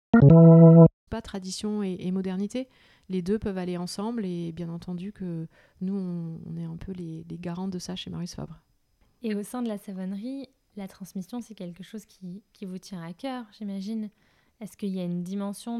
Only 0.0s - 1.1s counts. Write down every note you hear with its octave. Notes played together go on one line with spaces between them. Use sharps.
A#3
C#3
E3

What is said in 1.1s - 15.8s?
pas tradition et, modernité. Les deux peuvent aller ensemble et bien entendu que nous, on, est un peu les, garants de ça chez Marius Fabre. Et au sein de la savonnerie, la transmission, c'est quelque chose qui, vous tient à cœur, j'imagine. Est-ce qu'il y a une dimension